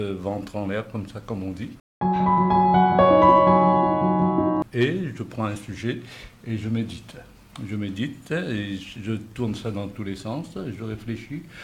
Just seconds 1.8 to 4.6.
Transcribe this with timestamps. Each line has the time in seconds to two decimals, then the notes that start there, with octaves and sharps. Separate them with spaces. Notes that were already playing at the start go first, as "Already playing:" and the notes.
2.01 F#3 G#5
2.20 F#3
2.26 B5
2.37 F#3
2.50 F#3 G#5
2.74 F#3 F#5
2.92 F#3
2.99 C#5
3.10 D#4
3.22 B5
3.29 D#4
3.46 F#3 G#5
3.64 F#3
3.83 D#4
4.01 F#3
4.19 F#3
4.38 D#4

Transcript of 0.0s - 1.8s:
ventre en l'air, comme ça, comme on dit,